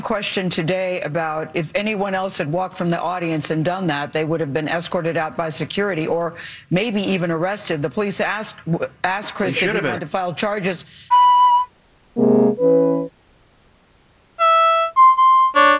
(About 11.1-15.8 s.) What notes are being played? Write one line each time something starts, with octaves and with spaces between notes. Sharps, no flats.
B5
C3 G#3 A#3
E3 C#4 B4
E5
C6
C6
D4 C#5